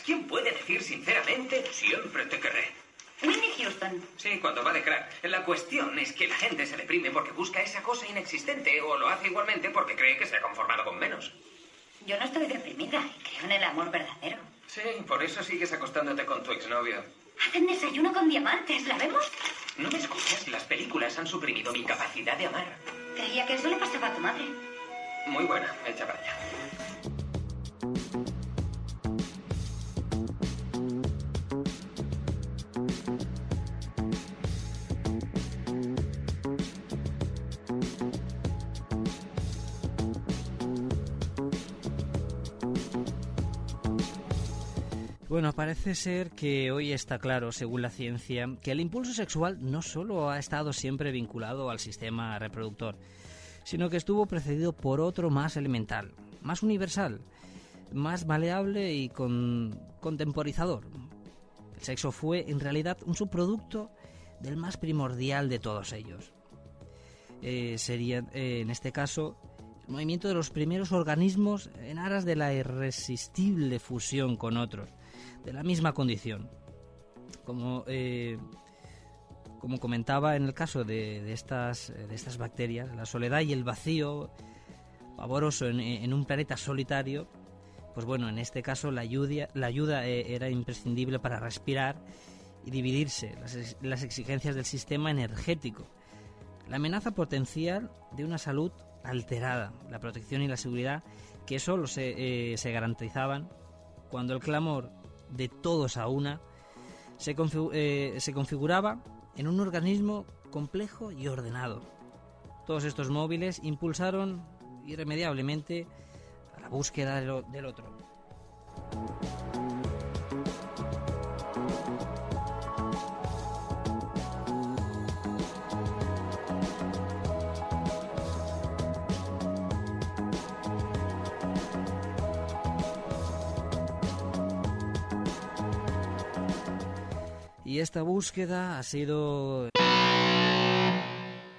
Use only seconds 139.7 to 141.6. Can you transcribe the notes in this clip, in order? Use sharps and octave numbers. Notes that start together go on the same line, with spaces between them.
F#3 B4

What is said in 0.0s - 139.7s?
¿Quién puede decir sinceramente, siempre te querré? Whitney Houston. Sí, cuando va de crack. La cuestión es que la gente se deprime porque busca esa cosa inexistente o lo hace igualmente porque cree que se ha conformado con menos. Yo no estoy deprimida y creo en el amor verdadero. Sí, por eso sigues acostándote con tu exnovio. Hacen desayuno con diamantes, ¿la vemos? ¿No me escuchas? Las películas han suprimido mi capacidad de amar. Creía que eso le pasaba a tu madre. Muy buena, echa para allá. Bueno, parece ser que hoy está claro, según la ciencia, que el impulso sexual no solo ha estado siempre vinculado al sistema reproductor, sino que estuvo precedido por otro más elemental, más universal, más maleable y con, contemporizador. El sexo fue en realidad un subproducto del más primordial de todos ellos. Eh, sería, eh, en este caso, el movimiento de los primeros organismos en aras de la irresistible fusión con otros, de la misma condición. Como, eh, como comentaba en el caso de, estas, de estas bacterias, la soledad y el vacío pavoroso en, un planeta solitario, pues bueno, en este caso la ayuda, la ayuda eh, era imprescindible para respirar y dividirse las, las exigencias del sistema energético. La amenaza potencial de una salud alterada, la protección y la seguridad que solo se, eh, se garantizaban cuando el clamor de todos a una, se, eh, se configuraba en un organismo complejo y ordenado. Todos estos móviles impulsaron irremediablemente a la búsqueda del otro. Y esta búsqueda ha sido